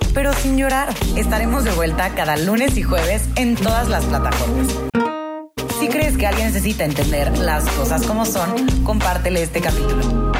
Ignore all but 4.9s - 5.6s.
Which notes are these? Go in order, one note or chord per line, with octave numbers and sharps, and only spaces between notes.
A#3
A#4
D#4